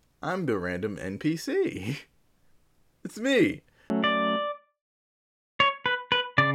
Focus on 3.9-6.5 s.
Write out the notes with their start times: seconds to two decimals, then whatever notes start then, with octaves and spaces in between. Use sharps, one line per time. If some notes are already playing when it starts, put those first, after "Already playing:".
Already playing: F#3 A3 C#4
4.04 D5
5.60 C#5
5.86 B4
6.12 B4
6.38 C#3 D5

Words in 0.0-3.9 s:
I'm the random NPC. It's me.